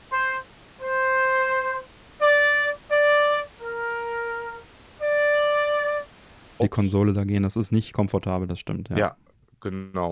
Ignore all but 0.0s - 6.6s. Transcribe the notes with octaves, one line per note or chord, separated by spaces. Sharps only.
C5
C5
D5
D5
A#4
D5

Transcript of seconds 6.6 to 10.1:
die Konsole da gehen, das ist nicht komfortabel, das stimmt. Ja. Ja. Genau.